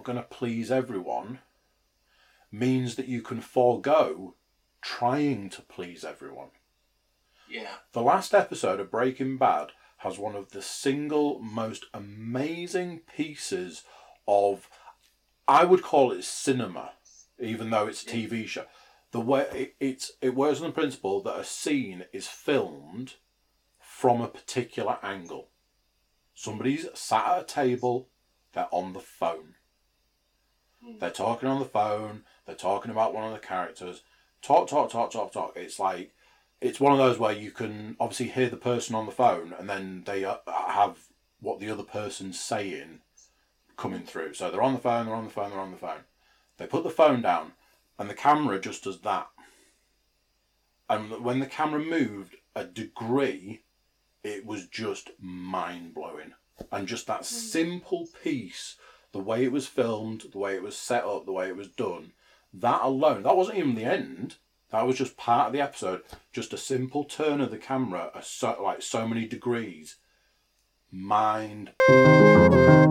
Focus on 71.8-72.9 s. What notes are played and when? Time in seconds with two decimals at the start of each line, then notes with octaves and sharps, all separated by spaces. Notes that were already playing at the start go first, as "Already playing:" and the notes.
Already playing: C5
71.88 C3
72.05 D#3
72.20 G#3
72.35 F2
72.51 C3 C5 C#5
72.67 D#3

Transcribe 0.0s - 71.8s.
going to please everyone means that you can forego trying to please everyone. Yeah. The last episode of Breaking Bad has one of the single most amazing pieces of, I would call it cinema, even though it's a TV show. The way it, it's it works on the principle that a scene is filmed from a particular angle. Somebody's sat at a table, they're on the phone. Hmm. They're talking on the phone, they're talking about one of the characters. Talk, talk, talk, talk, talk. It's like it's one of those where you can obviously hear the person on the phone and then they uh, have what the other person's saying coming through. So they're on the phone, they're on the phone, they're on the phone. They put the phone down and the camera just does that. And when the camera moved a degree, it was just mind blowing. And just that simple piece, the way it was filmed, the way it was set up, the way it was done, that alone, that wasn't even the end. That was just part of the episode. Just a simple turn of the camera, so, like so many degrees, mind